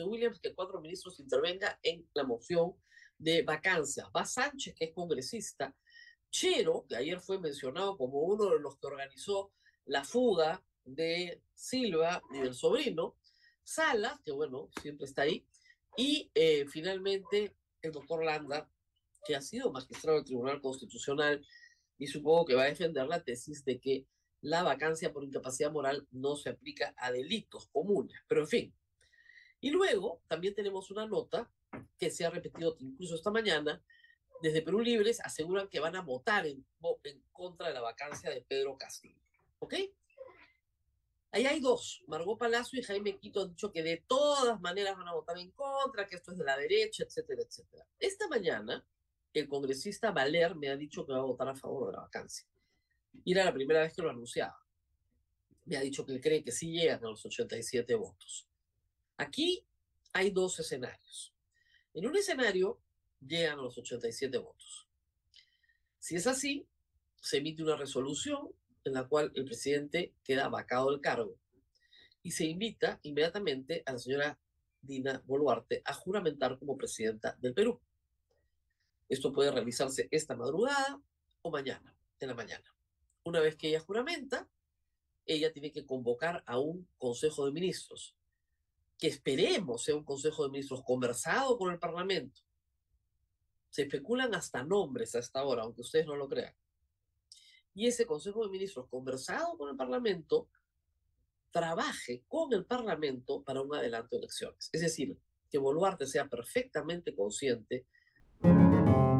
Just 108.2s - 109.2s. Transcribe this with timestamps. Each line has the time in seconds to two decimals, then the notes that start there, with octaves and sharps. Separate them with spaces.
108.44 F2 C#3 F3 G#3
108.58 F3
108.72 D#3
108.86 C3